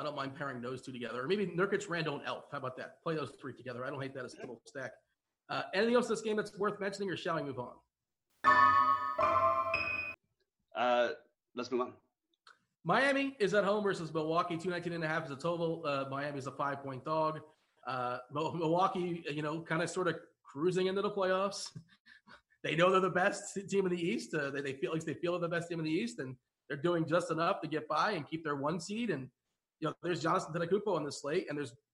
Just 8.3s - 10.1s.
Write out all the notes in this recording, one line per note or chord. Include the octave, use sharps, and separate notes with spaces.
B5 C#6 D#6 A6
E5 C6 D6
D#7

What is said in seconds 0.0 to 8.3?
I don't mind pairing those two together, or maybe Nurkic, Randle, and Elf. How about that? Play those three together. I don't hate that as a little stack. Uh, anything else in this game that's worth mentioning, or shall we move on?